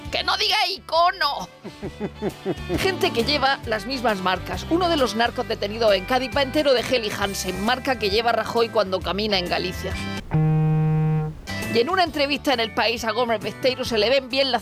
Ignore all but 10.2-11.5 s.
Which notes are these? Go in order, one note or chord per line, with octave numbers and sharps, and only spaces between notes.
D#3